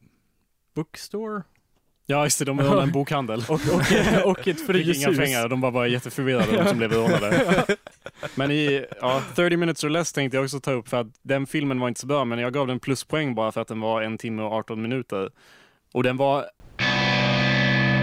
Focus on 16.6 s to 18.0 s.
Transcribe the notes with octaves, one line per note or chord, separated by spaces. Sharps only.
C2 B3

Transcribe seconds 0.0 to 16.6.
bookstore? Ja, just det, de rånade en bokhandel. Och, och, och ett Fick inga fryshus. pengar de var bara jätteförvirrade de som blev rånade. Men i ja, 30 minutes or less tänkte jag också ta upp för att den filmen var inte så bra men jag gav den pluspoäng bara för att den var en timme och 18 minuter. Och den var